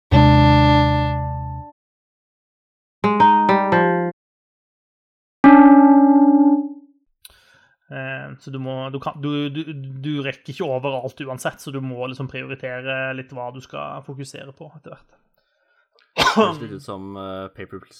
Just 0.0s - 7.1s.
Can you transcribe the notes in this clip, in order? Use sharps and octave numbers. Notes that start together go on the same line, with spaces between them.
D#2 C3 G#3 D4
G#3
D#4
G3
F3
C#4 D4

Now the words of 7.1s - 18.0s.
Eh, så du må du, kan, du, du, du, rekker ikke overalt uansett, så du må liksom prioritere litt hva du skal fokusere på etter hvert. Høres litt ut som uh, Paper